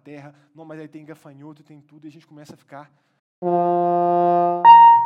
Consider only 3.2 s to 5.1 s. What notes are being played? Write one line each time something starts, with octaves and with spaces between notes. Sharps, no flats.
F3
A#5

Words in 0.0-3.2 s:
terra? Não, mas aí tem gafanhoto, tem tudo, e a gente começa a ficar,